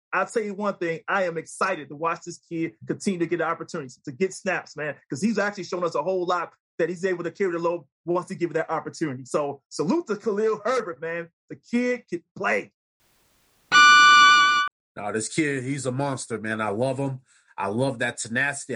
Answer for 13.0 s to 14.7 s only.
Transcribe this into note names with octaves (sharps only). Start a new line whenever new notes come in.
D6 F#6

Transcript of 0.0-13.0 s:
I'll tell you one thing, I am excited to watch this kid continue to get opportunities, to get snaps, man, because he's actually shown us a whole lot that he's able to carry the load once he given that opportunity. So salute to Khalil Herbert, man. The kid can play.